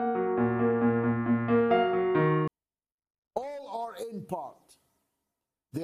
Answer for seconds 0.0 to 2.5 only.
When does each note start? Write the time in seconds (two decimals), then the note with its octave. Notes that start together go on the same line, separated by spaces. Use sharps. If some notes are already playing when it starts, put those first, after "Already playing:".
Already playing: A#3 F#5
0.15 F#3
0.37 A#2
0.59 A#3
0.81 A#2
1.04 A#2
1.26 A#2
1.48 A#3
1.70 F#3 F5
1.93 F#3
2.15 D#3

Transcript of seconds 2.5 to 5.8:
all are in part they